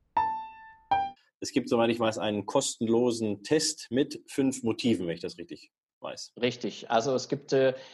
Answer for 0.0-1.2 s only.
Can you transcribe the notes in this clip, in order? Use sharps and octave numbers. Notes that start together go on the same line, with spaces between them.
A5
G5